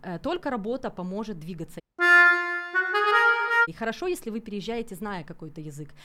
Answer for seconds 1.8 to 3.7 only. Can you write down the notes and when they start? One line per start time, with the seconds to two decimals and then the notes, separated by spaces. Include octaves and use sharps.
2.00 F4
2.74 F#4
2.94 G#4
3.06 G#4
3.12 A#4
3.49 A#4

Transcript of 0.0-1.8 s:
Э, только работа поможет двигаться.